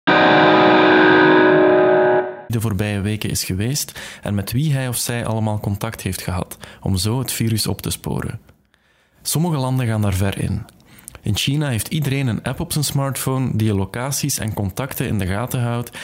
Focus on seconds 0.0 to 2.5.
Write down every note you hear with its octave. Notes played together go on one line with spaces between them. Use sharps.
D#4 F#4 G#4 C5 D5